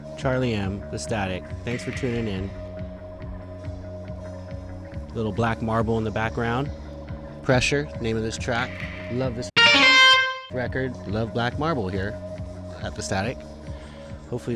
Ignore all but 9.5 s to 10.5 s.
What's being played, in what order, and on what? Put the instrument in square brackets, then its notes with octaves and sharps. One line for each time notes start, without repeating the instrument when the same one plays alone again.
[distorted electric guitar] A#4
D5
C#4
C5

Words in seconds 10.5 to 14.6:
record. Love Black Marble here at The Static. Hopefully